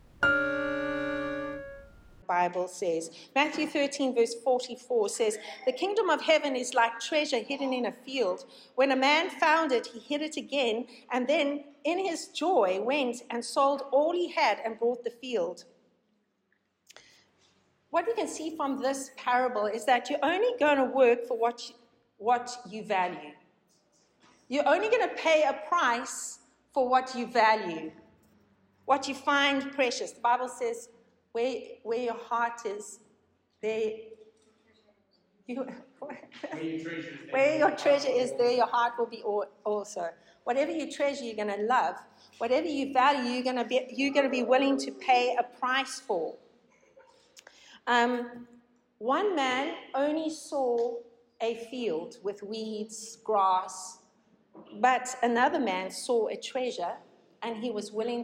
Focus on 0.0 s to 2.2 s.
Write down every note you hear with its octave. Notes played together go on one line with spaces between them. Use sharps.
C#3 D4 C#5 F6